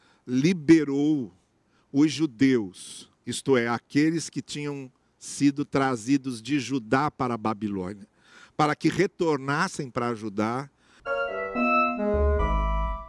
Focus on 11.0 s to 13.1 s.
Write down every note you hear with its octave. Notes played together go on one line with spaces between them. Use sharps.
A#3 C#5 F6
G2 E5
B3 F4 D#5 E6
G#3
D2
G#1 E5 B5 D6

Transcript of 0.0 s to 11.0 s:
liberou os judeus, isto é, aqueles que tinham sido trazidos de Judá para a Babilônia, para que retornassem para Judá,